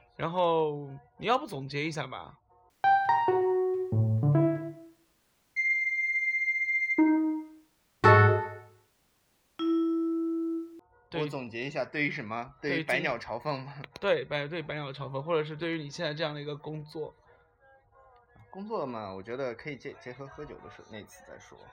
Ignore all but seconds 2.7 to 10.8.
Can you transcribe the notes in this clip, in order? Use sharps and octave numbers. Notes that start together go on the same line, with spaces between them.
G5
A#5
F#4
A2
D3
E4
C7
D#4
G#2 F#4 G#4 A4 D#5
E4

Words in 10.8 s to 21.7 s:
对我总结一下，对于什么？对于百鸟朝凤吗？对百对百鸟朝凤，或者是对于你现在这样的一个工作，工作嘛，我觉得可以结结合喝酒的时候那次再说。